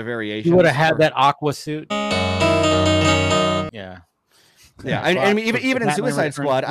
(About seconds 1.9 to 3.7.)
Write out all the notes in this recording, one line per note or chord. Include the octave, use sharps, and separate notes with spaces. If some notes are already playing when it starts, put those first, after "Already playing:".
Already playing: G#3 C#4
F#2 F#4
D#3 E4
D#4
F#2
D#4
D#3 D#4
C#4
F#2 D#4